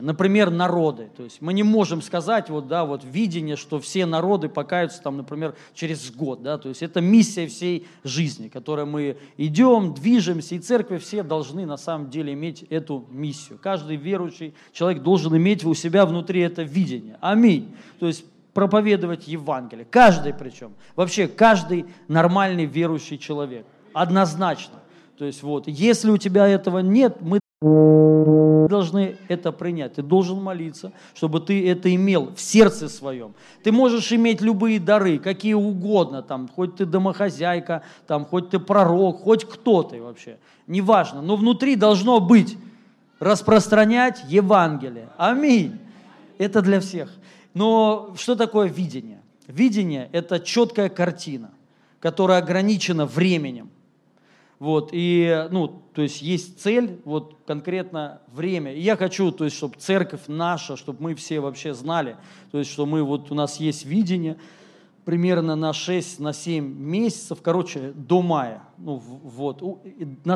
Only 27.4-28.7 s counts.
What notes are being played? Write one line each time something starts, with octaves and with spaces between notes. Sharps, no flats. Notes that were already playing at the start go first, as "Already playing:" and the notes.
D#3
D#3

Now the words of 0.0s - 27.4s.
Например, народы. То есть мы не можем сказать, вот, да, вот видение, что все народы покаются, там, например, через год. Да, то есть это миссия всей жизни, которой мы идем, движемся, и церкви все должны на самом деле иметь эту миссию. Каждый верующий человек должен иметь у себя внутри это видение. Аминь. То есть проповедовать Евангелие. Каждый причем. Вообще каждый нормальный верующий человек– Однозначно. То есть вот, если у тебя этого нет, мы